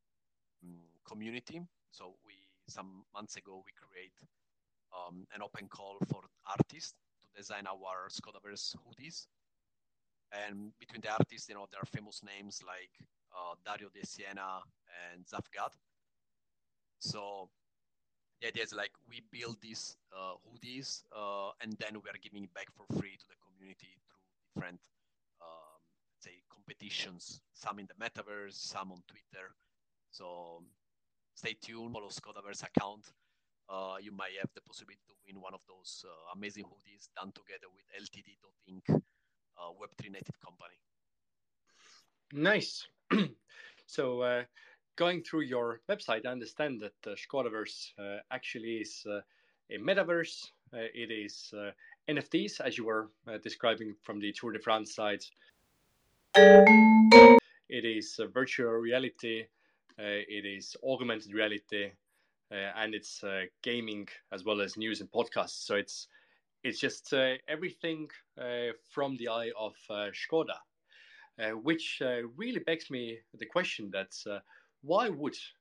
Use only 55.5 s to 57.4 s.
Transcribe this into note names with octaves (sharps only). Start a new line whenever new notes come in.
G3 G#4 A4 D5 G5
A3
A#3 B3 A#4 C5 C#5 A#5